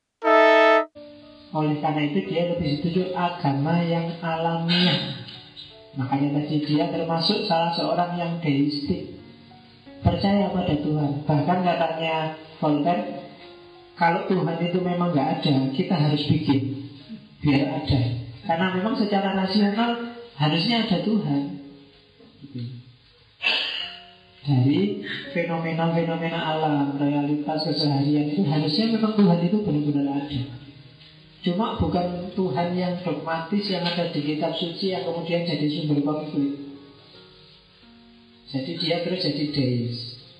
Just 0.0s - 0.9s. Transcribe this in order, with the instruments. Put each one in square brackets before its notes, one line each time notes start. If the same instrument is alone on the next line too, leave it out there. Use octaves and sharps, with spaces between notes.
[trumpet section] D#4 A4 E5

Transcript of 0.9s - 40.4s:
oleh karena itu dia lebih setuju agama yang alamiah. Makanya tadi dia termasuk salah seorang yang deistik. Percaya pada Tuhan. Bahkan katanya Voltaire, kalau Tuhan itu memang nggak ada, kita harus bikin biar ada. Karena memang secara rasional harusnya ada Tuhan. Dari fenomena-fenomena alam, realitas keseharian itu harusnya memang Tuhan itu benar-benar ada. Cuma bukan Tuhan yang dogmatis yang ada di kitab suci yang kemudian jadi sumber konflik. Jadi dia terus jadi deis.